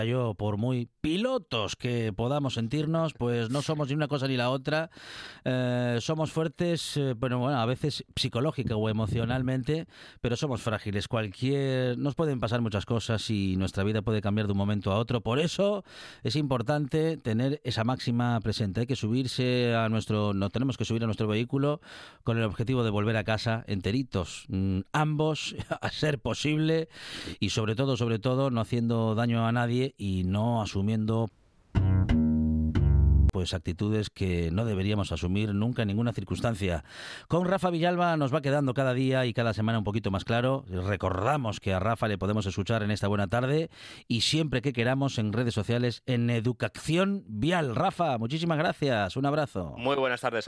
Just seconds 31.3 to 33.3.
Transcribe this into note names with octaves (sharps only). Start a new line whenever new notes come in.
B1 F#2
D#2
C#2 F#2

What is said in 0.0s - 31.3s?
yo? Por muy pilotos que podamos sentirnos, pues no somos ni una cosa ni la otra. Eh, somos fuertes, eh, bueno, bueno, a veces psicológica o emocionalmente, pero somos frágiles. Cualquier, nos pueden pasar muchas cosas y nuestra vida puede cambiar de un momento a otro. Por eso es importante tener esa máxima presente. Hay que subirse a nuestro, no tenemos que subir a nuestro vehículo con el objetivo de volver a casa enteritos, mm, ambos, a ser posible, y sobre todo, sobre todo, no haciendo daño a nadie y no asumiendo